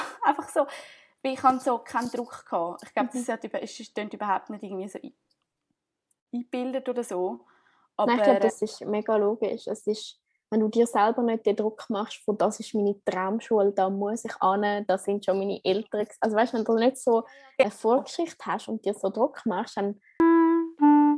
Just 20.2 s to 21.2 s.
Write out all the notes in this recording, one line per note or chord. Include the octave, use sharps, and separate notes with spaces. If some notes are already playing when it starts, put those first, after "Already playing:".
Already playing: E4
D4